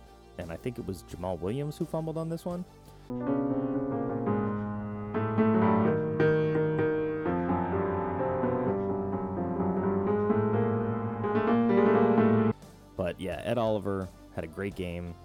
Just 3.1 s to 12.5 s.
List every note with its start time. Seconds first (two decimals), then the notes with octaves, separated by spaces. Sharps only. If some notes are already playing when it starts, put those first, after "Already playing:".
Already playing: B2 B3
3.20 D4
3.27 C#3 C#4
3.50 C3 C4
3.74 C#3 C#4
3.91 A#2 A#3
4.09 A#2 A#3
4.26 G#2 G#3
5.14 A2 A3
5.38 A2 A3
5.54 F#3
5.62 G2 G3
5.85 D#3
6.20 D#3
6.55 D#3
6.79 D#3
7.25 F2 F3
7.49 F#2 F#3
7.72 G2 G3
8.19 C3 C4
8.43 B2 B3
8.66 G2 G3
8.89 F#2 F#3
9.12 F#2 F#3
9.36 F2 F3
9.55 G3
9.60 F#2 F#3
9.77 F#3
9.83 G2 G3
10.07 G#2 G#3
10.30 A2 A3
10.53 A#2 A#3
11.24 G#3
11.35 A3
11.47 A#2 A#3
11.69 G3
11.77 G#3
11.86 A3
11.94 A#2 A#3
12.18 A2 A3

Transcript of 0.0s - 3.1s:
and I think it was Jamaal Williams who fumbled on this one.